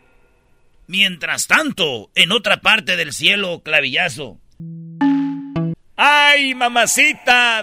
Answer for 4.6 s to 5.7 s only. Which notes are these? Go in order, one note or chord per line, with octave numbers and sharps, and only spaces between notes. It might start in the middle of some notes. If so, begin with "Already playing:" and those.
Already playing: E3
C#4
E3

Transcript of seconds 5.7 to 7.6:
¡Ay, mamacita!